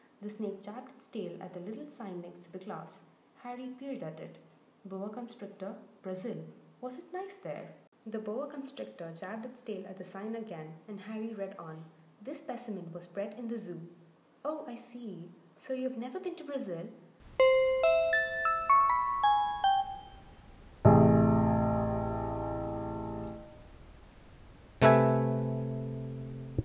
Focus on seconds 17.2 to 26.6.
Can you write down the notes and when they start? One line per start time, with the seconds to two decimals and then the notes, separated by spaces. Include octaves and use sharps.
17.40 C5
17.83 E5
18.13 A6
18.45 E6
18.70 C#6
18.90 B5
19.23 G#5
19.64 G5
20.85 A1 C3 A3 G#4
24.82 C3 A3 B4 E5 G#5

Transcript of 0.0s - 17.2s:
The snake jabbed its tail at the little sign next to the glass. Harry peered at it. Boa constrictor, Brazil. Was it nice there? The boa constrictor jabbed its tail at the sign again, and Harry read on. This specimen was bred in the zoo. Oh, I see. So you've never been to Brazil?